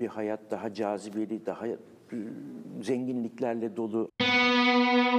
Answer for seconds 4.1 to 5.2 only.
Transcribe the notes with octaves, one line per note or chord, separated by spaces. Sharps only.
B3